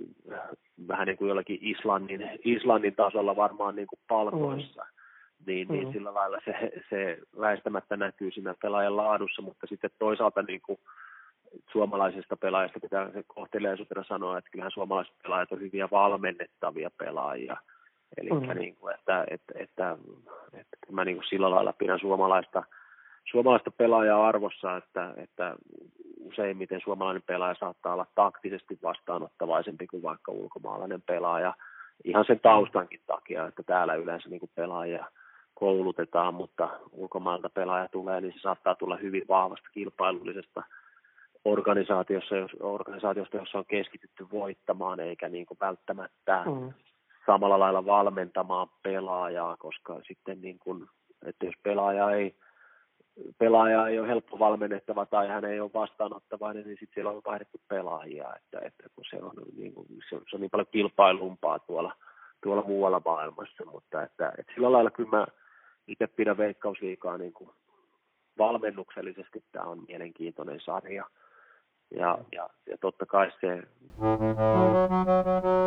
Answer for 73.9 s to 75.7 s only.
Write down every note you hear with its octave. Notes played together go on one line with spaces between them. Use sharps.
A2
A2
A2
F#3
F#3
F#3
F#3
F#3
F#3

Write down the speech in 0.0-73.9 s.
vähän niin kuin jollakin Islannin, Islannin tasolla varmaan niin kuin palkoissa, mm. niin, niin mm. sillä lailla se, se väistämättä näkyy siinä pelaajan laadussa, mutta sitten toisaalta niin kuin, suomalaisista pelaajista pitää se kohteleisuutena sanoa, että kyllähän suomalaiset pelaajat on hyviä valmennettavia pelaajia. Eli mm. niin kuin, että, että, että, että, että mä niin kuin sillä lailla pidän suomalaista, suomalaista pelaajaa arvossa, että, että useimmiten suomalainen pelaaja saattaa olla taktisesti vastaanottavaisempi kuin vaikka ulkomaalainen pelaaja. Ihan sen taustankin takia, että täällä yleensä niin pelaajia koulutetaan, mutta ulkomailta pelaaja tulee, niin se saattaa tulla hyvin vahvasta kilpailullisesta– organisaatiossa, jos, organisaatiosta, jossa on keskitytty voittamaan, eikä niin kuin välttämättä mm. samalla lailla valmentamaan pelaajaa, koska sitten niin kuin, että jos pelaaja ei, pelaaja ei ole helppo valmennettava tai hän ei ole vastaanottavainen, niin sitten siellä on vaihdettu pelaajia, että, että kun se on, niin kuin, se, on, se on niin paljon kilpailumpaa tuolla, tuolla muualla maailmassa, mutta että, että sillä lailla kyllä mä itse pidän veikkausliikaa niin kuin valmennuksellisesti tämä on mielenkiintoinen sarja. Ja, ja, ja totta kai se